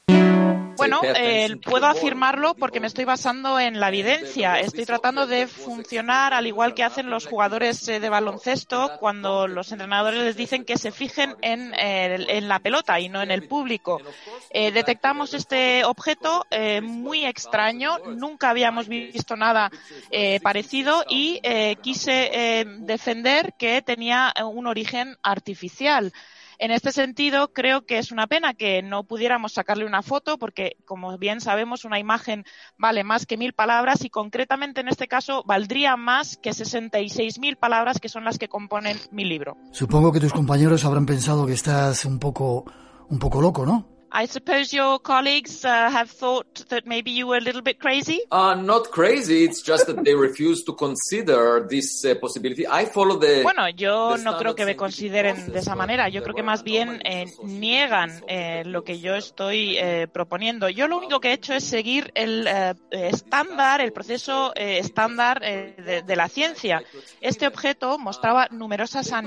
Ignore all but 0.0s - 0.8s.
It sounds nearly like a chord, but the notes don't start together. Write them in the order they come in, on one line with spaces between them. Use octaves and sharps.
F#3 D4 E4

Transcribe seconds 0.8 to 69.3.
Bueno, eh, puedo afirmarlo porque me estoy basando en la evidencia. Estoy tratando de funcionar al igual que hacen los jugadores eh, de baloncesto cuando los entrenadores les dicen que se fijen en, eh, en la pelota y no en el público. Eh, detectamos este objeto muy extraño, nunca habíamos visto nada parecido y quise defender que tenía un origen artificial. En este sentido, creo que es una pena que no pudiéramos sacarle una foto porque, como bien sabemos, una imagen vale más que mil palabras y concretamente en este caso valdría más que 66.000 palabras que son las que componen mi libro. Supongo que tus compañeros habrán pensado que estás un poco, un poco loco, ¿no? I suppose your colleagues uh, have thought that maybe you were a little bit crazy. Uh, not crazy. It's just that they refuse to consider this uh, possibility. I follow the. Bueno, yo the no creo que me consideren scientific de esa process, manera. Yo creo que más bien eh, niegan eh, lo que yo estoy eh, proponiendo. Yo lo único que he hecho es seguir el eh, estándar, el proceso eh, estándar eh, de, de la ciencia. Este objeto mostraba numerosas